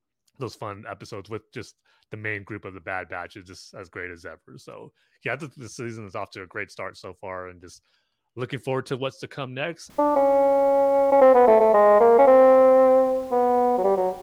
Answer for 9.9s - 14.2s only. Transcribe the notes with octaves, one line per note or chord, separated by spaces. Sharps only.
D4
C#4
C#4
C4
B3
A3
A3
G#3
A#3
C#4
C4
B3
F#3
G3
F#3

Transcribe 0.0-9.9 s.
those fun episodes with just the main group of the Bad Batch is just as great as ever. So yeah, the, the season is off to a great start so far, and just looking forward to what's to come next.